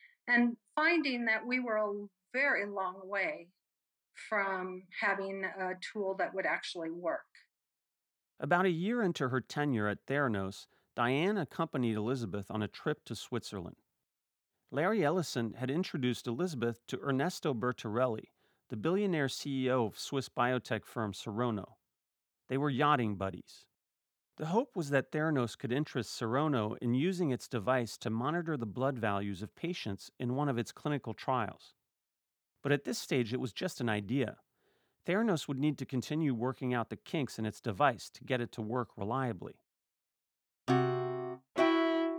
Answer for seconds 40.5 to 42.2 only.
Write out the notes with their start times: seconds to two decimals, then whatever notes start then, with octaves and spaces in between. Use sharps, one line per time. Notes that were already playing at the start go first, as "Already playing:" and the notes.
40.68 C3 F#4
41.58 E4 F#4 E5 G5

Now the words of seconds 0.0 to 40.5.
and finding that we were a very long way from having a tool that would actually work. About a year into her tenure at Theranos, Diane accompanied Elizabeth on a trip to Switzerland. Larry Ellison had introduced Elizabeth to Ernesto Bertarelli, the billionaire CEO of Swiss biotech firm Serono. They were yachting buddies. The hope was that Theranos could interest Serono in using its device to monitor the blood values of patients in one of its clinical trials. But at this stage, it was just an idea. Theranos would need to continue working out the kinks in its device to get it to work reliably.